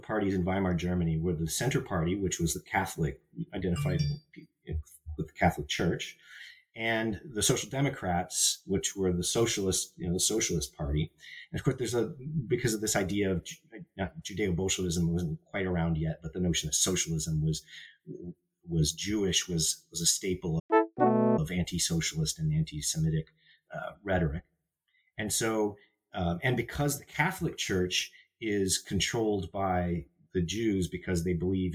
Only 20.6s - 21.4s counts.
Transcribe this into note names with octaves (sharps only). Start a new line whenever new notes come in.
E4 A4
B2 A3 D4 F#4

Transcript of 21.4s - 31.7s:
of anti-socialist and anti-Semitic uh, rhetoric, and so um, and because the Catholic Church is controlled by the Jews because they believe